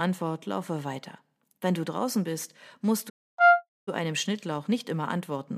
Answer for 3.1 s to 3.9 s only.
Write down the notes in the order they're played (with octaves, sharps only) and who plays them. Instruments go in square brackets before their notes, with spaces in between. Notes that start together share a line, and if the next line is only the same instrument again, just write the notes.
[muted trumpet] F5